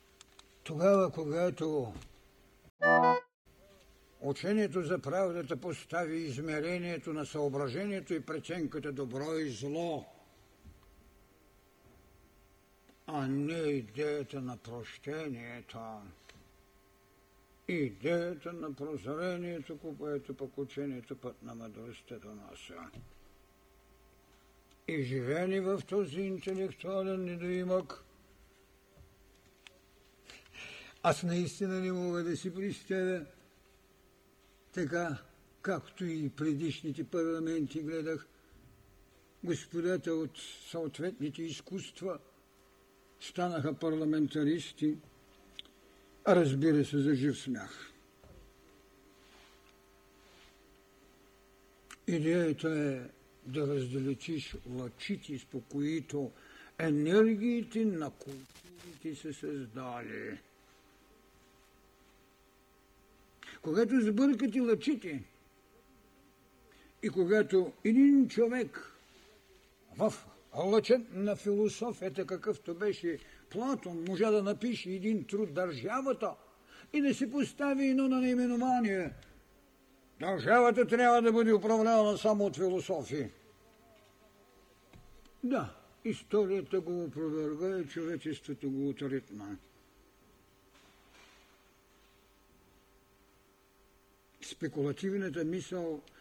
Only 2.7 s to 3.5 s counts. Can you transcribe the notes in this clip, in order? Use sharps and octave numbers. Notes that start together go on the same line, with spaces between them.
E3 B3 E4 D5
B4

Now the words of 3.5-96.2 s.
учението за правдата постави измерението на съображението и преценката добро и зло, а не идеята на прощението, идеята на прозрението, което пък учението път на мъдростта донася и живени в този интелектуален недоимък. Аз наистина не мога да си представя така, както и предишните парламенти гледах, господата от съответните изкуства станаха парламентаристи, разбира се за жив смях. Идеята е да раздалечиш лъчите, с които енергиите на културите се създали. Когато сбъркате лъчите и когато един човек в лъчен на философията, какъвто беше Платон, можа да напише един труд държавата и да се постави едно на наименование– Държавата трябва да бъде управлявана само от философии. Да, историята го опроверга и човечеството го отритна. Спекулативната мисъл